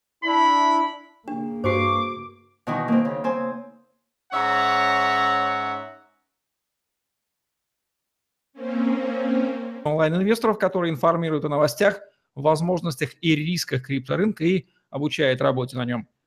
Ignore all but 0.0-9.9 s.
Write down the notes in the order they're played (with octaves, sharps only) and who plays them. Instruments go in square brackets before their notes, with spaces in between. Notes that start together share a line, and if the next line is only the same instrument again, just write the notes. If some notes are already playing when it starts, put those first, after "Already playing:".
[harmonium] D4 E4 [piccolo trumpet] B5
[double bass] C#3 A#3 [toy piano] D4
[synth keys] G2 C#6 C7 [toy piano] F#4 C5 [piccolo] D6
[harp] B2 D#3 E3
A#3 C4
C#3
C4 C5 G#5
[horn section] G#2 C#4 C#5 E5 F#5 A#5
[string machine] A#3 C4 C#4